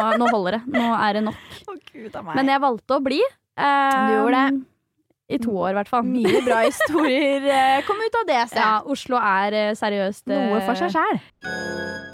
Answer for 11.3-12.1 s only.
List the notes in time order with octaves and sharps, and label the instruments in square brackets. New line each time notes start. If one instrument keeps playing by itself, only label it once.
[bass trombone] C#2 [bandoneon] F#2 F3 [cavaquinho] F#5 [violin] G#6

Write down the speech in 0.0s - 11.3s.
nå holder det. Nå er det nok. Å, Gud. Men jeg valgte å bli. Um, Du gjorde det. I to år, i hvert fall. Mye bra historier eh, kom ut av det, Så. Ja, Oslo er eh, seriøst eh, Noe for seg sjæl.